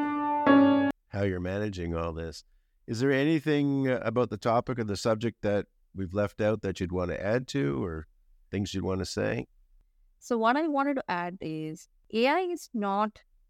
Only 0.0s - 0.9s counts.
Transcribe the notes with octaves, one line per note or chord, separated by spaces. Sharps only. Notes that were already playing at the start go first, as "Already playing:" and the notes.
Already playing: D4
C#4